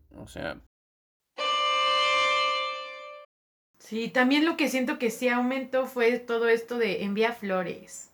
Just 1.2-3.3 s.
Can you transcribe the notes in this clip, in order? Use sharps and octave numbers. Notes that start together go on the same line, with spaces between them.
C5 D5